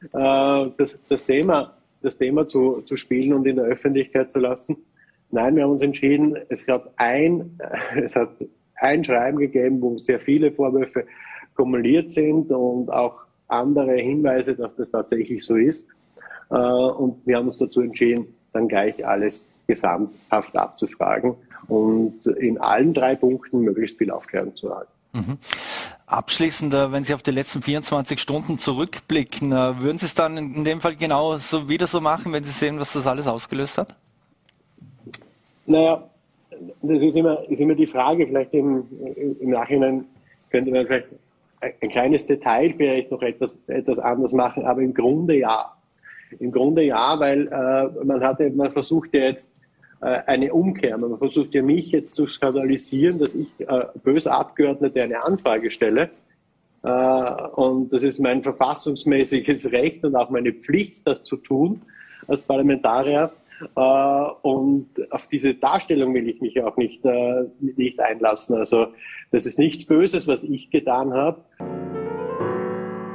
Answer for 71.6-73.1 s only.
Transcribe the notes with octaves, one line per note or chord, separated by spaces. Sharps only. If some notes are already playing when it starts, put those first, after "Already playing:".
Already playing: F2 D3 F#3 A#3 A#4
A4
A#4
B4
C5
A1 A2 F#3 B4 C#5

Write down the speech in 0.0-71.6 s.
äh, das, das Thema, das Thema zu, zu spielen und in der Öffentlichkeit zu lassen. Nein, wir haben uns entschieden, es gab ein, es hat ein Schreiben gegeben, wo sehr viele Vorwürfe kumuliert sind und auch andere Hinweise, dass das tatsächlich so ist. Äh, und wir haben uns dazu entschieden, dann gleich alles gesamthaft abzufragen und in allen drei Punkten möglichst viel Aufklärung zu erhalten. Mhm. Abschließend, wenn Sie auf die letzten 24 Stunden zurückblicken, äh, würden Sie es dann in dem Fall genau so wieder so machen, wenn Sie sehen, was das alles ausgelöst hat? Naja, das ist immer, ist immer die Frage, vielleicht im, im Nachhinein könnte man vielleicht ein kleines Detail vielleicht noch etwas, etwas anders machen, aber im Grunde ja. Im Grunde ja, weil äh, man hatte, man versucht ja jetzt eine Umkehr. Man versucht ja mich jetzt zu skandalisieren, dass ich äh, böse Abgeordnete eine Anfrage stelle. Äh, und das ist mein verfassungsmäßiges Recht und auch meine Pflicht, das zu tun als Parlamentarier. Äh, und auf diese Darstellung will ich mich auch nicht, äh, nicht einlassen. Also das ist nichts Böses, was ich getan habe.